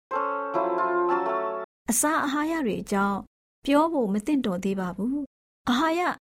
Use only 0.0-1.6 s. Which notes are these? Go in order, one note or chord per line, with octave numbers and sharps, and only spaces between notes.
C#4 A4 C5
F3 F#3 E4 F4
F4
F#3 C#4 A5 E6
A3 A5